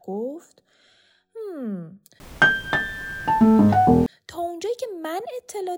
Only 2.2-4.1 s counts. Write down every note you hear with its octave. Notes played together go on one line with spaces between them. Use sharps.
G6
A6
A5
A3
G#2
F#5
E1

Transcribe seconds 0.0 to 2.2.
گفت هم،